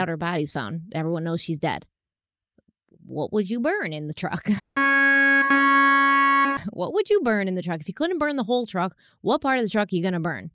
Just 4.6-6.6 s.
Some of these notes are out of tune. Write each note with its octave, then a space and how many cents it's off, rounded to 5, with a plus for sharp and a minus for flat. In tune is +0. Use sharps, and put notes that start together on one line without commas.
C#4 -10
C#4 -5